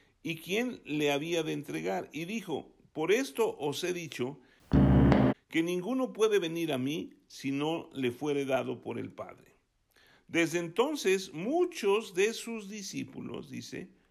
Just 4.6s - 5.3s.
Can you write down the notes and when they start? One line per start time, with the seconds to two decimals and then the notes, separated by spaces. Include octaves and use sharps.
4.73 C#2 B2 G3
5.11 C3 D#3 G#3